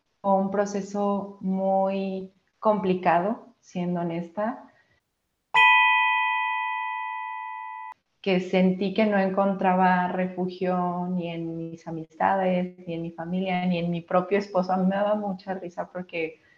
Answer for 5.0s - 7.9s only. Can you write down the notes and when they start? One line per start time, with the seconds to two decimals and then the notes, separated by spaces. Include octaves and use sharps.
5.54 A5 B5 B6 D#7 G7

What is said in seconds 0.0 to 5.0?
fue un proceso muy complicado, siendo honesta